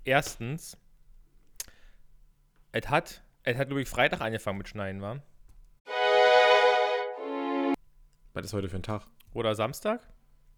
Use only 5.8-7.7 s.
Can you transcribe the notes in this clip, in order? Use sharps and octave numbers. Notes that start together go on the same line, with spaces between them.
G#4 B4 D#5 F#5
C#4 F4 A4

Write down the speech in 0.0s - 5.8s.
Erstens, es hat, es hat, glaube ich, Freitag angefangen mit Schneien, war?